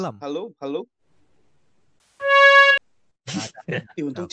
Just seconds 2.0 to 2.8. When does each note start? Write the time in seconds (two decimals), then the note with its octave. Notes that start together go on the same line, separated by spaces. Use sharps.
2.22 C#5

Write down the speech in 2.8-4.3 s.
Ih, untung Oke.